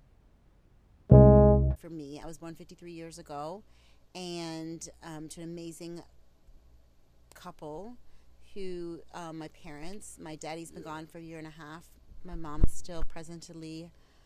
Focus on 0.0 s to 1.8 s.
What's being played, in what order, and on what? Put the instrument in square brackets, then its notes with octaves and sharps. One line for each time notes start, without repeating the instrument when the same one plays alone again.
[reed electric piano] C2 [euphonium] G#3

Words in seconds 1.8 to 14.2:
for me. I was born 53 years ago, and um, to an amazing couple who, um, my parents, my daddy's been gone for a year and a half. My mom's still presently